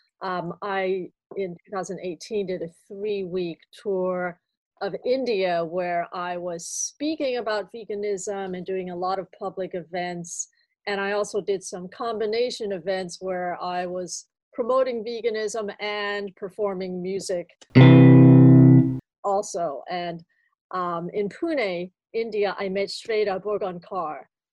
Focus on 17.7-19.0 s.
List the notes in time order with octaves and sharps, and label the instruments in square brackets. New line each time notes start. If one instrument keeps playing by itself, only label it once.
[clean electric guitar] C3 E3